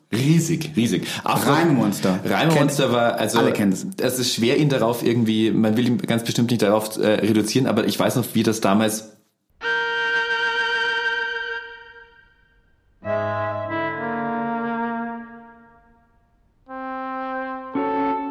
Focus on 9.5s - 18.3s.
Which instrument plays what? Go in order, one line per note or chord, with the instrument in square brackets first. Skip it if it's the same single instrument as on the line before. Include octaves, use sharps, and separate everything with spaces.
[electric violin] A#4 G6
[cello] G#2 E5 [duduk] G#3
[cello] D3 [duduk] E4
[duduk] A#3
[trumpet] C4
[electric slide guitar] C#4 F#4 C#5 [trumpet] A4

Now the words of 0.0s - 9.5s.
Riesig, riesig. Reimemonster. Reimemonster war, also, alle kennen das. Es ist schwer, ihn darauf irgendwie, man will ihn ganz bestimmt nicht darauf äh, reduzieren, aber ich weiß noch, wie das damals